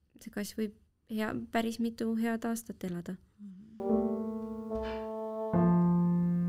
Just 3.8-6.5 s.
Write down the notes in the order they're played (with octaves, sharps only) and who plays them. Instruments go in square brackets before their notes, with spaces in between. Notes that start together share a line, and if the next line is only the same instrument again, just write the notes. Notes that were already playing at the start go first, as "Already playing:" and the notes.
Already playing: [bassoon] G3 [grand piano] A#3
[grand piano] A3
[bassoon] A3
[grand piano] F3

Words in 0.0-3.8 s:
see kass võib hea, päris mitu head aastat elada.